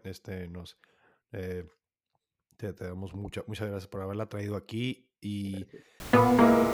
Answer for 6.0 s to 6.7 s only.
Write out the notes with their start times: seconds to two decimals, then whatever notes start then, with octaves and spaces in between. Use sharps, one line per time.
6.13 A#2 B3
6.38 G#3 A#3 B3 E4 A#4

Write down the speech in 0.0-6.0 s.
Este, nos, te, damos muchas gracias por haberla traído aquí y,